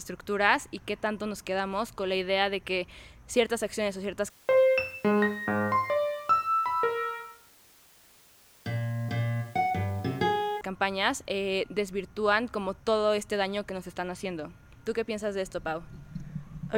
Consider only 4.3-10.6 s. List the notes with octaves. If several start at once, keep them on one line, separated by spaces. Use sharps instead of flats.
C5
E7
G#3
A#6
G#2
C6
D5
E6
B5
A#4
A#2
A#2
F#5
G2
C3
G#4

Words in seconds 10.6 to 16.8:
campañas eh, desvirtúan como todo este daño que nos están haciendo. ¿Tú qué piensas de esto, Pau? A